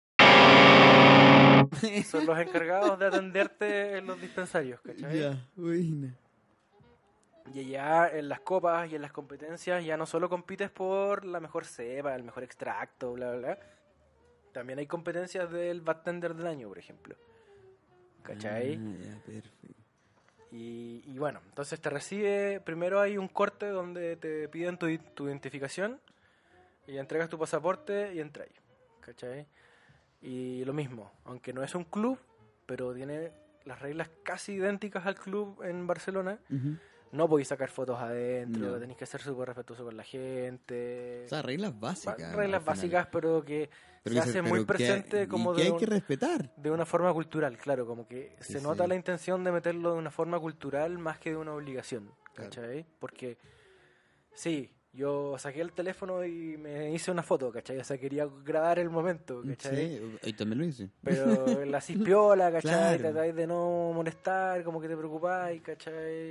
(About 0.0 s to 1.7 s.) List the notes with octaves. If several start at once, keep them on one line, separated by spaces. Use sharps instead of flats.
C#3 G3 A#3 C4 C#4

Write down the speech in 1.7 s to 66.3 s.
son los encargados de atenderte en los dispensarios, ¿cachai? Ya, buena. Y allá en las copas y en las competencias ya no solo compites por la mejor cepa, el mejor extracto, bla, bla, bla. También hay competencias del bartender del año, por ejemplo. ¿Cachai? Ah, ya, perfecto. Y, y bueno, entonces te recibe, primero hay un corte donde te piden tu, tu identificación y entregas tu pasaporte y entras. ¿Cachai? Y lo mismo, aunque no es un club, pero tiene las reglas casi idénticas al club en Barcelona. No podéis sacar fotos adentro, No. tenéis que ser súper respetuoso con la gente. O sea, reglas básicas. reglas básicas, pero que Pero se que hace muy presente como de, hay un- que respetar. de una forma cultural, claro, como que Sí, se sí. nota la intención de meterlo de una forma cultural más que de una obligación, Claro. ¿cachai? Porque, sí, Yo saqué el teléfono y me hice una foto, ¿cachai? O sea, quería grabar el momento, ¿cachai? Sí, ahí también lo hice. Pero la cispiola, ¿cachai? Claro. Tratáis de no molestar, como que te preocupáis, ¿cachai?